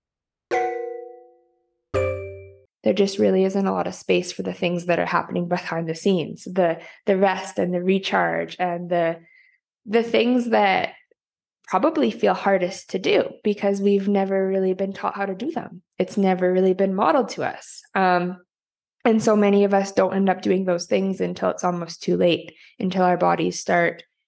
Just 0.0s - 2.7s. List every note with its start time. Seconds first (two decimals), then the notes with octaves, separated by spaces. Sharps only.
0.51 F4 A#4 B4 F#5 B6
1.94 F#2 G4 C5 D5 D7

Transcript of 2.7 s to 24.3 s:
there just really isn't a lot of space for the things that are happening behind the scenes, the the rest and the recharge and the the things that probably feel hardest to do because we've never really been taught how to do them. It's never really been modeled to us. Um, and so many of us don't end up doing those things until it's almost too late, until our bodies start